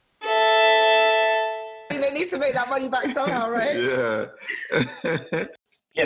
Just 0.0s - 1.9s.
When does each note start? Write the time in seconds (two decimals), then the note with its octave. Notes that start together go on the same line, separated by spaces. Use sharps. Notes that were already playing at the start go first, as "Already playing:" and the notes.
0.25 A4 E5